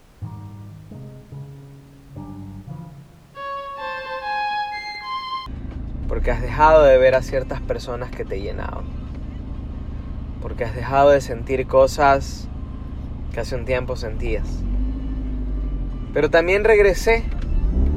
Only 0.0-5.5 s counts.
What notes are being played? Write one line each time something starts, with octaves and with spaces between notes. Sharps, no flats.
G#2 D#3 G3
C3 G#3
C#3
G1 F#3 G3 D4
C#3 E3 F3
C#5
C5 A5
G#5
C7
C6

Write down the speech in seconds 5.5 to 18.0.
porque has dejado de ver a ciertas personas que te llenaban, porque has dejado de sentir cosas que hace un tiempo sentías. Pero también regresé